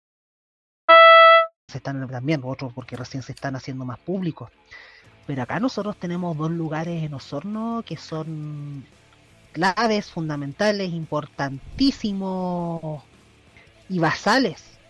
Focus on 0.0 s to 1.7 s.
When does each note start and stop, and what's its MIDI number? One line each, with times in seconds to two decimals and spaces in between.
0.89 1.39 76